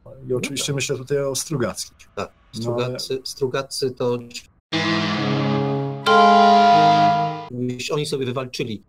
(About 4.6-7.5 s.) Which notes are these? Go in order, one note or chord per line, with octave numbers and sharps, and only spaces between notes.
G#2 E3
C#3
G#2 G#3 A4 F5 G5 B5 C6 F6
D#3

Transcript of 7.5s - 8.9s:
oni sobie wywalczyli.